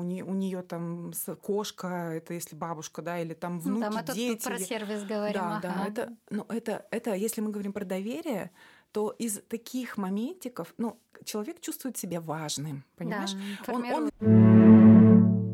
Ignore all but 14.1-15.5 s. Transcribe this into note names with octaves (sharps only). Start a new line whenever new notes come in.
A2 F#3 A3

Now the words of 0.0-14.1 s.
нее, у нее там кошка, это если бабушка, да, или там внуки, ну, там это дети. про сервис говорим. Да, ага. да, это, ну, это, это, если мы говорим про доверие, то из таких моментиков, ну, человек чувствует себя важным, понимаешь? Да, он, он